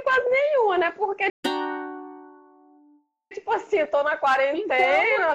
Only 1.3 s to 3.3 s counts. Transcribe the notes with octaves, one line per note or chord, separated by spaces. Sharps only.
D4 F#4 G5 A#5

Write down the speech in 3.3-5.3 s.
tipo assim, eu tô na quarentena.